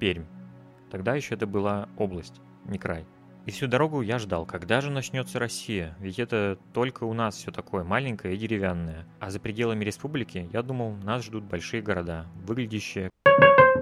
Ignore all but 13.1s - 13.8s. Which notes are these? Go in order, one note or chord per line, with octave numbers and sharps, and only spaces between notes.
C#5
C#5
C5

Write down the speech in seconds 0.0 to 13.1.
Пермь. Тогда еще это была область, не край. И всю дорогу я ждал, когда же начнется Россия, ведь это только у нас все такое маленькое и деревянное. А за пределами республики, я думал, нас ждут большие города, выглядящие